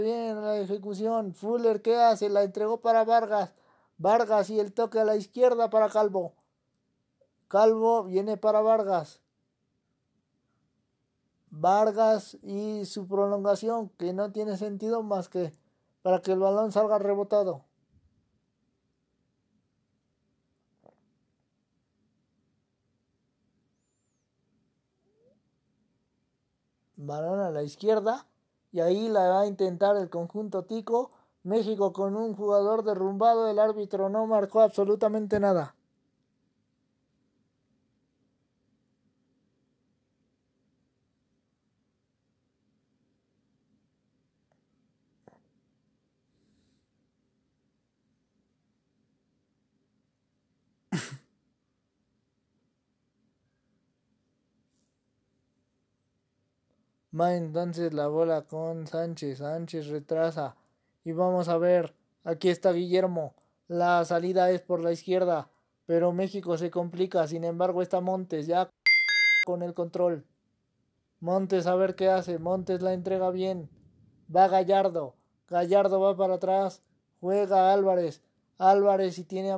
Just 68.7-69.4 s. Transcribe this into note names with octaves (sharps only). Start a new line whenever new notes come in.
C7
G#6